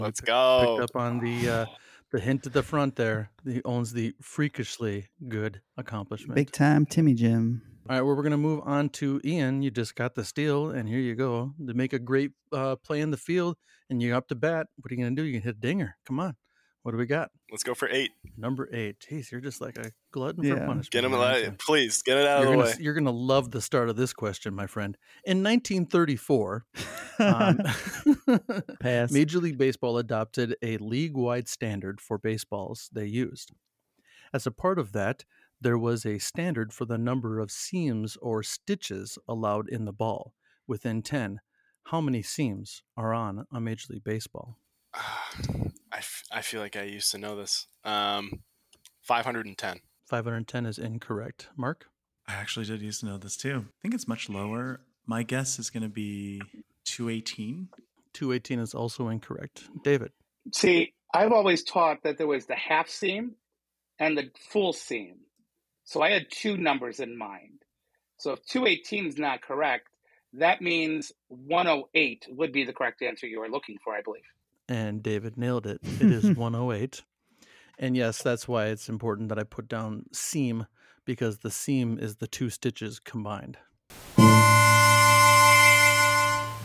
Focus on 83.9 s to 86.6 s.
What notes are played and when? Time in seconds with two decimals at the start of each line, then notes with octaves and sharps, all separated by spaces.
84.18 A2 D4 C6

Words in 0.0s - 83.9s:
Let's Picked go. up on the uh, the hint at the front there. He owns the freakishly good accomplishment. Big time Timmy Jim. All right, well, we're going to move on to Ian. You just got the steal, and here you go. To make a great uh, play in the field, and you're up to bat, what are you going to do? You can hit a dinger. Come on. What do we got? Let's go for eight. Number eight. Jeez, you're just like a glutton Yeah. for punishment. Get him, alive. please get it out You're of the gonna, way. you're gonna love the start of this question, my friend. In 1934, um, Pass. Major League Baseball adopted a league-wide standard for baseballs they used. As a part of that, there was a standard for the number of seams or stitches allowed in the ball. Within 10, how many seams are on a Major League Baseball? I, f- I feel like I used to know this. Um, 510. 510 is incorrect. Mark? I actually did used to know this too. I think it's much lower. My guess is going to be 218. 218 is also incorrect. David? See, I've always taught that there was the half seam and the full seam. So I had two numbers in mind. So if 218 is not correct, that means 108 would be the correct answer you were looking for, I believe. And David nailed it. It is 108. And yes, that's why it's important that I put down seam because the seam is the two stitches combined.